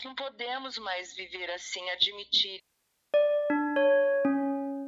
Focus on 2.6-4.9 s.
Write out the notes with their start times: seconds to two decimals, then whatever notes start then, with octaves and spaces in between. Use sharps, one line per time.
3.14 D5
3.50 D4
3.76 C#5
4.25 C#4